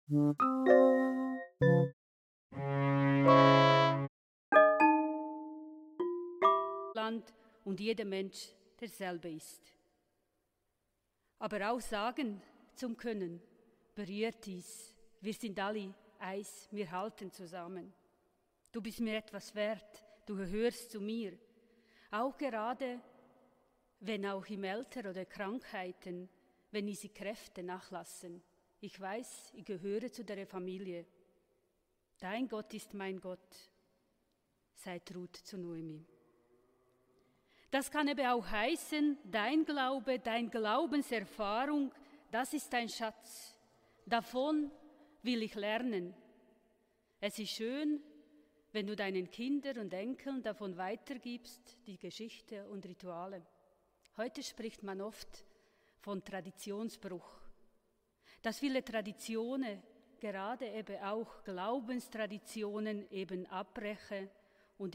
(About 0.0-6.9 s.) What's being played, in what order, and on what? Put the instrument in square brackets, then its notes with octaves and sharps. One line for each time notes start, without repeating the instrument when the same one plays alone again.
[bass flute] D3
[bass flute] C4 [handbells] D#6 E6
[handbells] F#4 D5 [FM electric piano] C5 F5 A#6
[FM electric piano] C#3 B4 A6 [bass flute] F3
[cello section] C#3
[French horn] E4 [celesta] C5 D#5 C#6
[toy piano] D4 A4 D#5
D#4 A5
F4
G4 E5 B5 D6